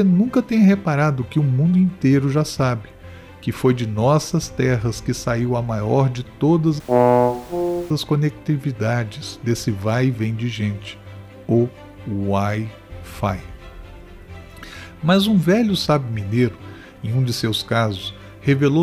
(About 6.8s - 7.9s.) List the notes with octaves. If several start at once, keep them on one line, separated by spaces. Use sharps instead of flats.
B2
F3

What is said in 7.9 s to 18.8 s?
as conectividades desse vai e vem de gente, o Wi-Fi. Mas um velho sábio mineiro, em um de seus casos, revelou